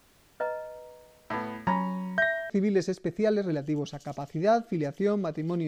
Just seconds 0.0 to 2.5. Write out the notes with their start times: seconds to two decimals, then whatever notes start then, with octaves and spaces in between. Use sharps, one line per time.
0.40 B4 D#5 A#5
1.30 A2 B3
1.67 F#3 C#4 A#5 B5
2.18 E5 G6 A#6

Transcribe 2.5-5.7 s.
civiles especiales relativos a capacidad, filiación, matrimonio